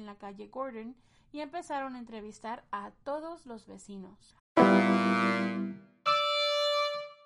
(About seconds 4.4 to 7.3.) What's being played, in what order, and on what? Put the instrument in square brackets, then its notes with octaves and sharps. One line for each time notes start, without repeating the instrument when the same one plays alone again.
[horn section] A#2 [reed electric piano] G3 B3 E4
[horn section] D5 [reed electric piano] E6